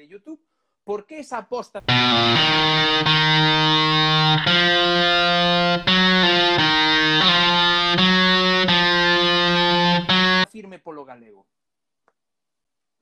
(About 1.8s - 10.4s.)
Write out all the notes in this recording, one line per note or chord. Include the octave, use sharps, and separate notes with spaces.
B2
A#2
D#3
D#3
F3
F#3
F3
D#3
F#3
F3
F#3
F3
F#3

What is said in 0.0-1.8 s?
Youtube por que esa aposta